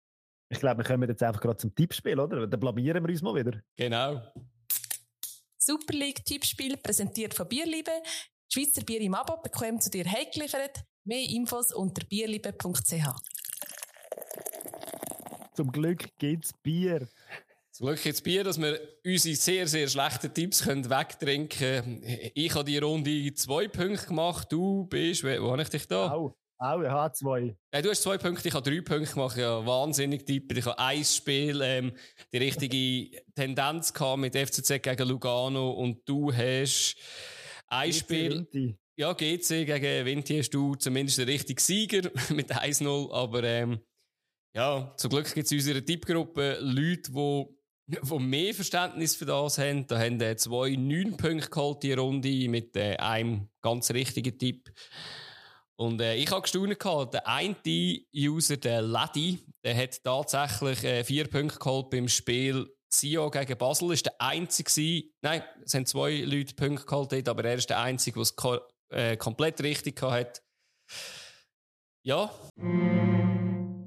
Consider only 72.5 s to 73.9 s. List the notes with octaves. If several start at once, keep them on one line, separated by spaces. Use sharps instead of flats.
A2 F3 F#3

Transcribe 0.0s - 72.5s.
ich glaube, wir kommen jetzt einfach gerade zum Tippspiel, oder? Dann blamieren wir uns mal wieder. Genau. Super League Tippspiel präsentiert von Bierliebe. Schweizer Bier im Abo bekommen zu dir heimgeliefert. Mehr Infos unter bierliebe.ch. Zum Glück gibt's Bier. Zum Glück jetzt Bier, dass wir unsere sehr, sehr schlechten Tipps können wegtrinken können. Ich habe die Runde zwei Punkte gemacht. Du bist, wo habe ich dich da? Au, au, ich habe zwei. Ja, du hast zwei Punkte, ich habe drei Punkte gemacht. Ja, wahnsinnig tippen. Ich habe ein Spiel, ähm, die richtige Tendenz gehabt mit FCZ gegen Lugano und du hast ein Spiel. Vinti. Ja, GC gegen Vinti hast du zumindest den richtigen Sieger mit 1-0, aber ähm, ja, zum Glück gibt es in unserer Tippgruppe Leute, die die mehr Verständnis für das haben. Da haben äh, zwei neun Punkte geholt, die Runde, mit äh, einem ganz richtigen Tipp. Und äh, ich habe gestaunt der eine User, der Lady, der hat tatsächlich äh, vier Punkte geholt beim Spiel Sio gegen Basel. Ist der einzige nein, es haben zwei Leute Punkte geholt dort, aber er ist der einzige, der es äh, komplett richtig gehabt hat. Ja,